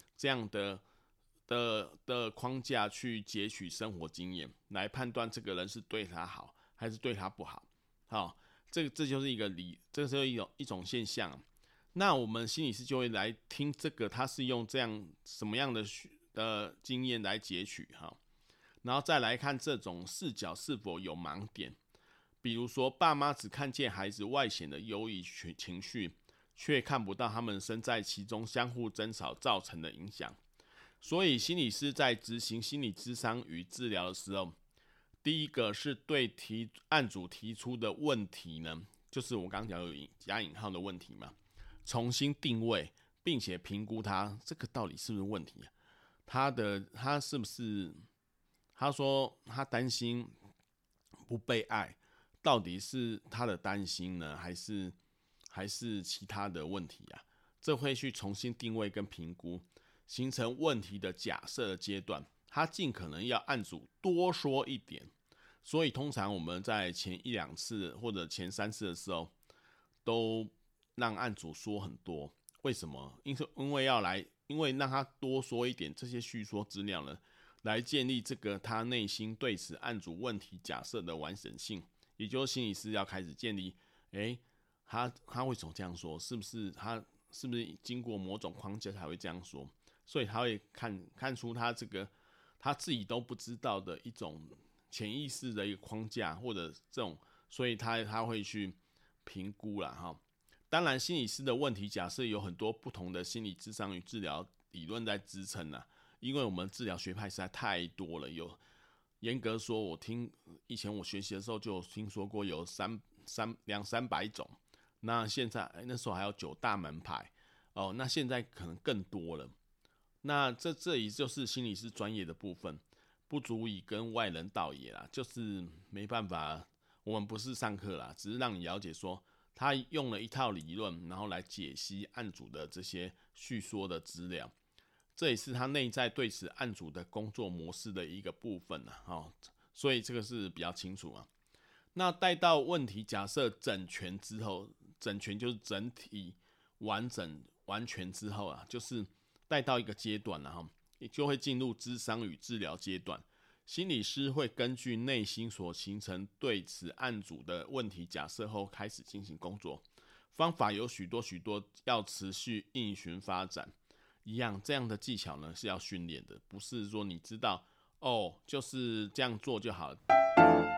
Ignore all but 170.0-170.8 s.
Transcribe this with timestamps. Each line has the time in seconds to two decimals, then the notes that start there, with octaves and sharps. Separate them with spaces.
170.09 E5 G5
170.37 F2 E3 A3 D4 F5 A5